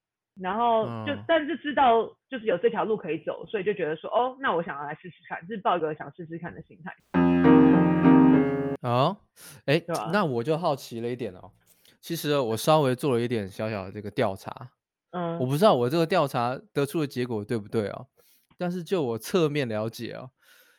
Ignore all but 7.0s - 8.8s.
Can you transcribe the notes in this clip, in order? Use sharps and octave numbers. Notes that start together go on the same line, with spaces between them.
F2
C3 D#3 A#3
F2
C3 D#3 A#3
C#3